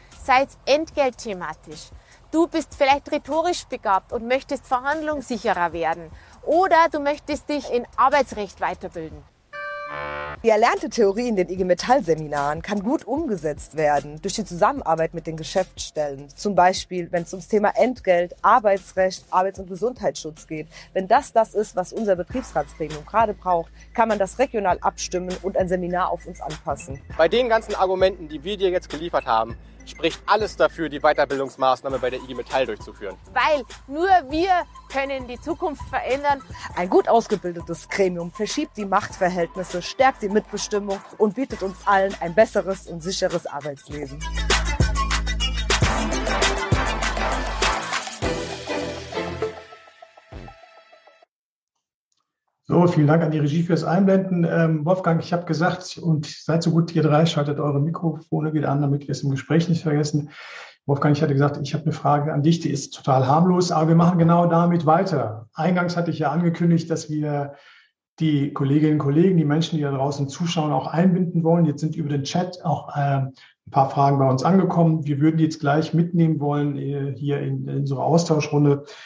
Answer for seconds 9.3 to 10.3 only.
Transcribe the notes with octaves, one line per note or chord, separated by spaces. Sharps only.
D5 G6 A6
D2 C6